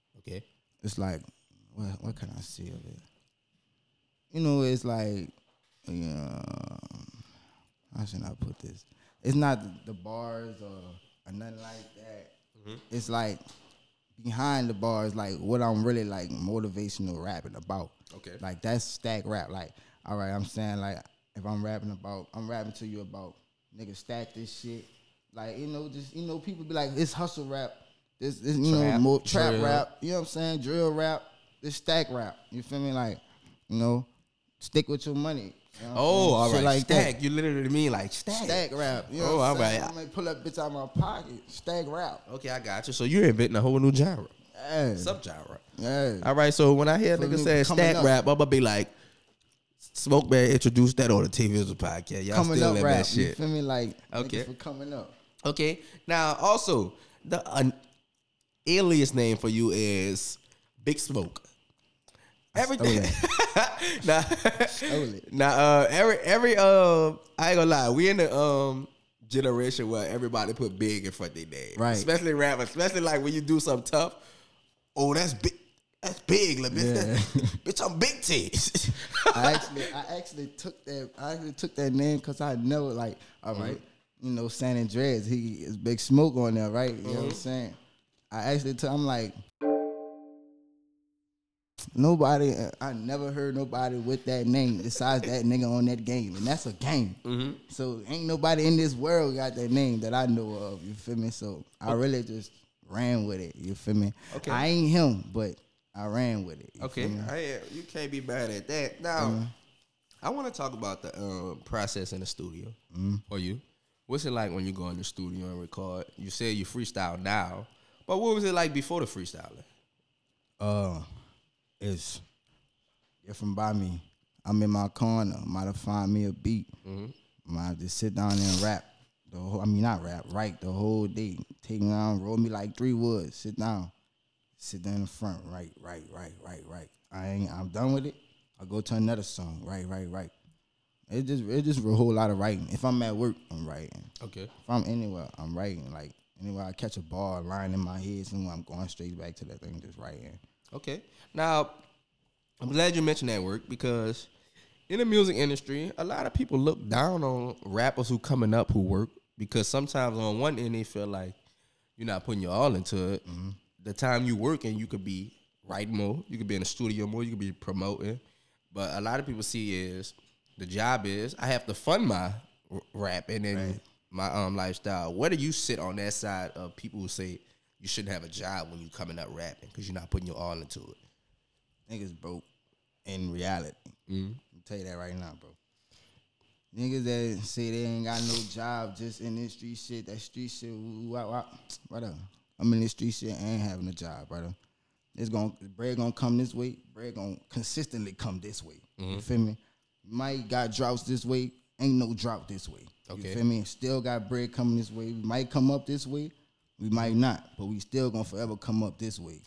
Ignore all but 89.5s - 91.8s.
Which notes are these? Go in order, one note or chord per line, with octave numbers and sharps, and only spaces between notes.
D4 A4 C#5 D#5 G5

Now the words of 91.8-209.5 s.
nobody. I never heard nobody with that name besides that nigga on that game, and that's a game. Mm-hmm. So ain't nobody in this world got that name that I know of. You feel me? So I really just ran with it. You feel me? Okay. I ain't him, but I ran with it. you Okay, feel me? I, you can't be mad at that. Now, uh-huh. I want to talk about the um, process in the studio mm-hmm. for you. What's it like when you go in the studio and record? You say you freestyle now, but what was it like before the freestyling? Uh it's different by me. I'm in my corner. Might have find me a beat. Might just sit down and rap. The whole, I mean not rap, write the whole day. Take me down, roll me like three woods. Sit down. Sit down in the front. Right, right, right, right, right. I ain't I'm done with it. I go to another song. Right, right, right. It just it just a whole lot of writing. If I'm at work, I'm writing. Okay. If I'm anywhere, I'm writing. Like anywhere I catch a ball, line in my head, somewhere I'm going straight back to that thing, just writing. Okay. Now, I'm glad you mentioned that work because in the music industry, a lot of people look down on rappers who coming up who work because sometimes on one end they feel like you're not putting your all into it. The time you working, you could be writing more, you could be in the studio more, you could be promoting. But a lot of people see is the job is I have to fund my rap and then my um lifestyle. Where do you sit on that side of people who say you shouldn't have a job when you coming up rapping because you're not putting your all into it? niggas broke in reality. Mm-hmm. I'll tell you that right now, bro. Niggas that say they ain't got no job just in this street shit, that street shit, what, what, brother. I'm in this street shit and ain't having a job, brother. It's gonna bread gonna come this way, bread gonna consistently come this way. You mm-hmm. feel me? Might got droughts this way, ain't no drought this way. Okay. You feel me? Still got bread coming this way. Might come up this way, we might not, but we still gonna forever come up this way.